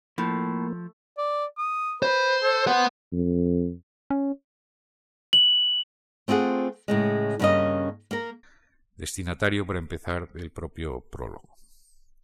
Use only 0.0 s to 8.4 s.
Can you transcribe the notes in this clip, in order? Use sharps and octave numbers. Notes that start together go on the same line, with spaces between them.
A2 F3 A#3
D5
D#6
B4 C5
A4
B4 C5 F#5
F2
C#4
F#7
A3 C4 F4 G#4 F#5
A2 C#3 G#3
G2 C#3 F3 A#3 C#4 D#5
A#3 A#4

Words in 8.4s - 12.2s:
destinatario para empezar el propio prólogo.